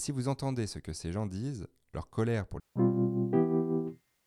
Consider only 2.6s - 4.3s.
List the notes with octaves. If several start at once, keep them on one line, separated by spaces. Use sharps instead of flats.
B2 G3 C4 F4
E3 B3 E4 G4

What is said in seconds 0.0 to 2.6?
si vous entendez ce que ces gens disent, leur colère pour